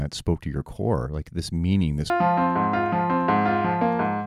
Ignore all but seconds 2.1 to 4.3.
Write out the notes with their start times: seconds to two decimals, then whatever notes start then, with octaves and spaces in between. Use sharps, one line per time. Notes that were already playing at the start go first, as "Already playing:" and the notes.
Already playing: F4
2.20 F3
2.37 C4
2.56 G#2
2.73 F4
2.92 F3
3.10 C4
3.28 G#2
3.45 F4
3.64 F3
3.81 A#3
3.99 G#2